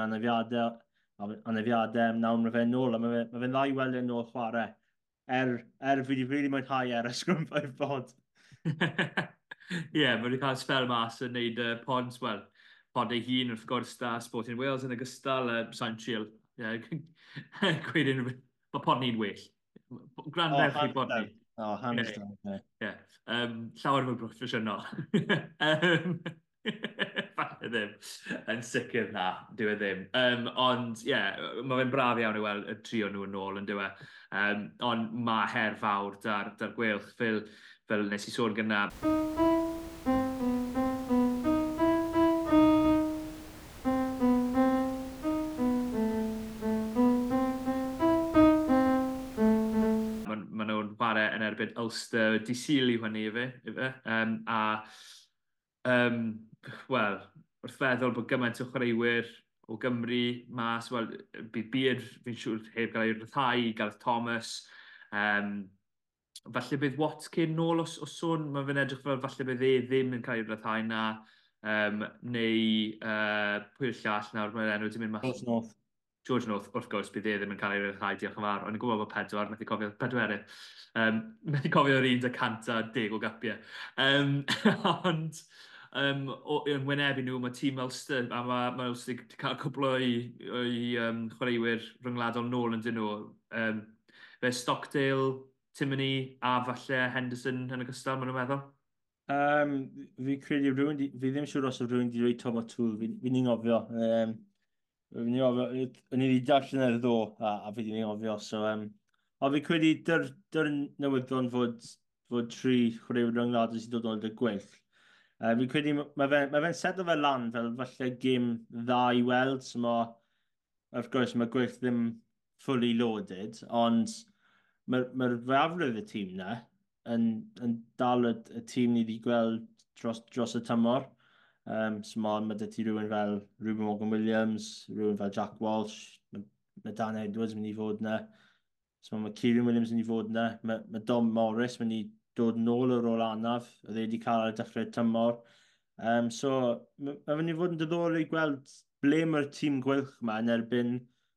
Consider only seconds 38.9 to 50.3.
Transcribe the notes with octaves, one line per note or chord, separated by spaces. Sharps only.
D#4
E4
C4
B3
C4
B3
D#4
E4
E4
D#4
C4
B3
C4
D#4
B3
A3
A3
B3
C4
C4
E4
D#4
C4
A3
A3